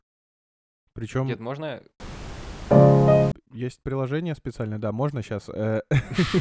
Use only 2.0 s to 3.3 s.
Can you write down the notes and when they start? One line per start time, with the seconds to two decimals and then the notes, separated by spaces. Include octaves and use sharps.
2.71 C#3 F3 G#3 D5
3.08 D#5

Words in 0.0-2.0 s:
Причем... Нет, можно...